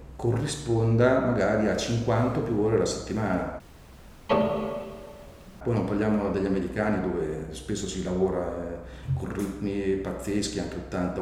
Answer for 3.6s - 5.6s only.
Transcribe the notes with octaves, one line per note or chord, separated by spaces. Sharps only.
D#2 A2 D4 C#5 A#5 B5